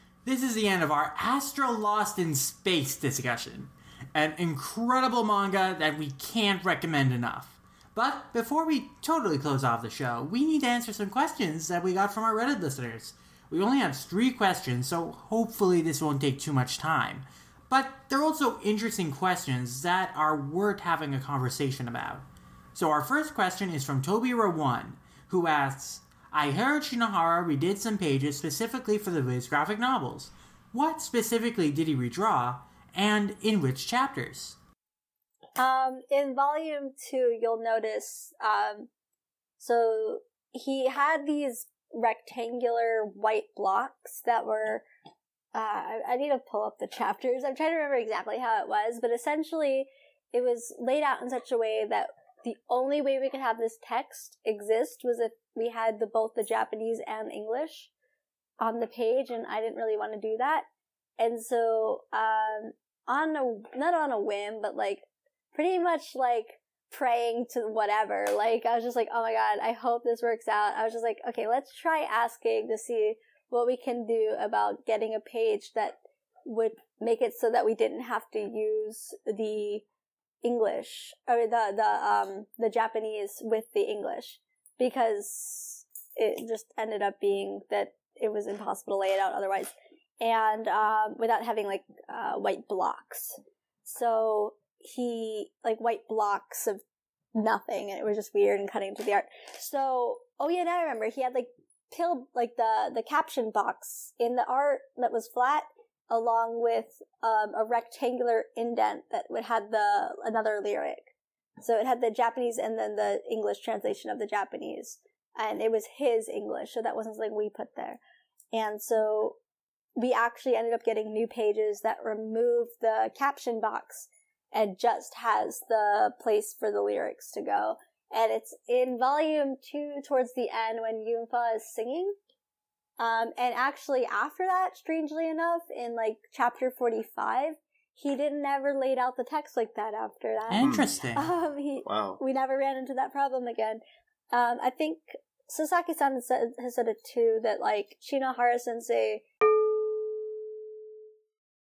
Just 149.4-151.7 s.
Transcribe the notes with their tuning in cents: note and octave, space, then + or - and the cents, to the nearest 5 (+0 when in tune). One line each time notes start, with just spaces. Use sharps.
A4 -35